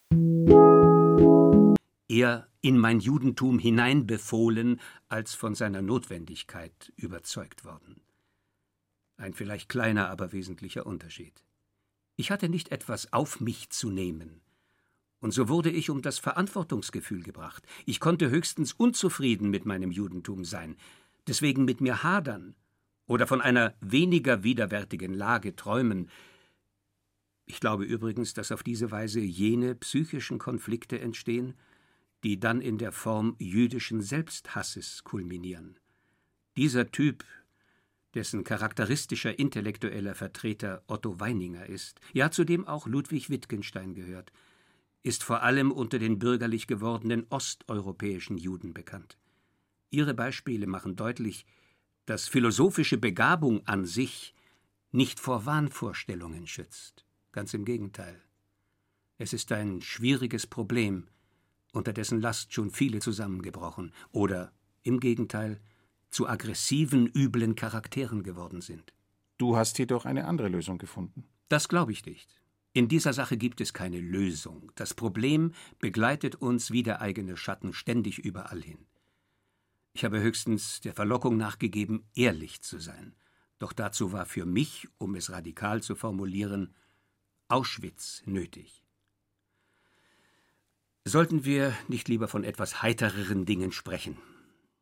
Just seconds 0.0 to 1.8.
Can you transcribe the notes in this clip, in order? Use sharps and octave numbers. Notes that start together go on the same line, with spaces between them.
E3
C#4 E4 G#4
E3
C#4 E4 G#4
G#3